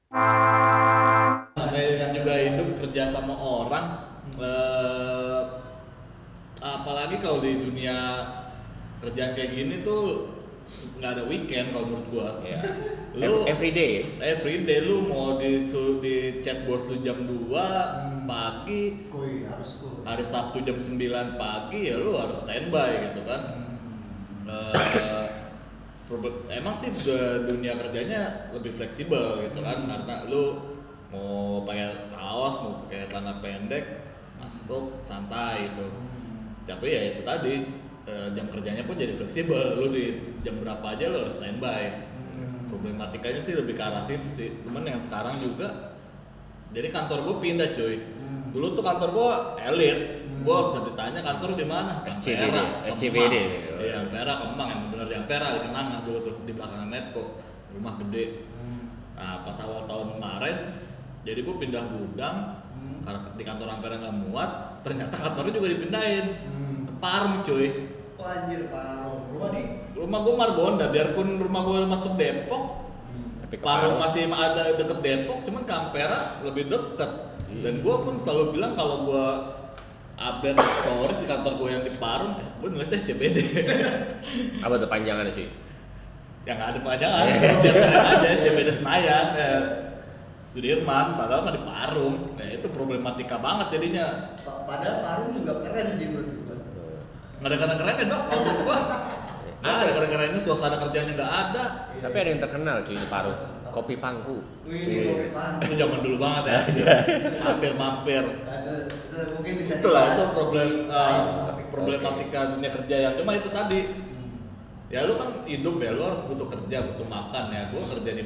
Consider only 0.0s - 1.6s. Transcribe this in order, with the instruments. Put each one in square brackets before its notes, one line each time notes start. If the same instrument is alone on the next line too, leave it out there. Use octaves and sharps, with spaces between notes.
[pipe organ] A2 C4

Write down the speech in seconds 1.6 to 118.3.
Namanya juga hidup kerja sama orang. Eh, apalagi kalau di dunia kerjaan kayak gini tuh nggak ada weekend kalau menurut gua. Ya Lu- every day. every day lu mau di di chat bos lu jam 2 Hmm. pagi kuy harus kuy hari Sabtu jam 9 pagi ya lu harus standby gitu kan. Hmm. Eh, probe- emang sih du- dunia kerjanya lebih fleksibel gitu kan karena lu mau pakai kaos mau pakai celana pendek masuk santai gitu. Tapi ya itu tadi eh, jam kerjanya pun jadi fleksibel lu di jam berapa aja lu harus standby Hmm. problematikanya sih lebih ke arah situ sih cuman yang sekarang juga jadi kantor gue pindah cuy Hmm. dulu tuh kantor gue elit Hmm. gue usah ditanya kantor di mana SCBD, SCBD. Iya Ampera Kemang yang bener di Ampera di Kenanga dulu tuh di belakang Netco rumah gede Hmm. nah pas awal tahun kemarin jadi gue pindah gudang Hmm. karena di kantor Ampera nggak muat ternyata kantornya juga dipindahin Hmm. ke Parung cuy Oh, anjir parung rumah di rumah gue Margonda biarpun rumah gue masuk Depok Hmm. tapi Parung masih ada deket Depok, cuman Kampera lebih deket. Hmm. Dan gue pun selalu bilang kalau gue update stories di kantor gue yang di Parung, ya gue nulisnya CBD. apa tuh panjangannya cuy yang nggak ada panjangan, biar aja CBD Senayan, eh, Sudirman, padahal mah di Parung. Nah itu problematika banget jadinya. Pa- padahal parung juga keren sih menurut Nggak ada keren-kerennya kalau menurut gua. Nggak ada keren-kerennya, suasana kerjanya nggak ada. tapi ada yang terkenal cuy di Parung kopi pangku ini Iya. kopi pangku. Itu zaman dulu banget ya. Mampir-mampir. Nah, itu, itu mungkin bisa itulah itu problem uh, topik. problematika dunia kerja yang cuma itu tadi Hmm. ya lu kan hidup ya lu harus butuh kerja butuh makan ya gua kerja di